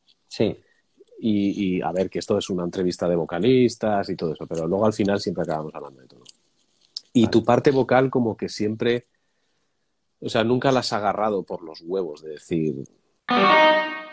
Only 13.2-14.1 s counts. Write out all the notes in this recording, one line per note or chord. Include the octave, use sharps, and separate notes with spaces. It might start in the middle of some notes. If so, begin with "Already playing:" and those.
B3
G3
F#4
D#4